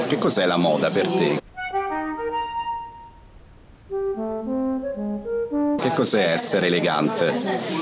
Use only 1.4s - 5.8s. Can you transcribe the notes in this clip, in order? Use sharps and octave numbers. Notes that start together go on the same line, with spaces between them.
F#5
G4
D#4
A#4
A#5
G4
A3
C4
C#5
G#3
A#4
D4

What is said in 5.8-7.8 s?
che cos'è essere elegante?